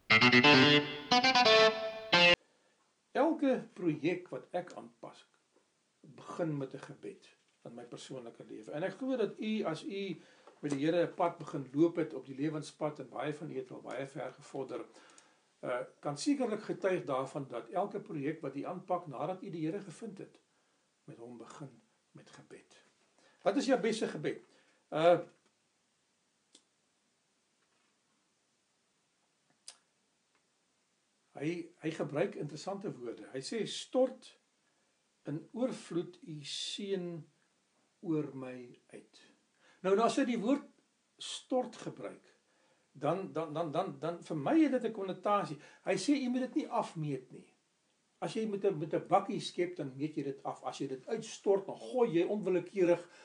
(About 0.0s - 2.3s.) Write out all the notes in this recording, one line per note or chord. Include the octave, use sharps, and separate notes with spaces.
A2
B2
B2
D3
C3
D3
B3
C4
B3
A3
F3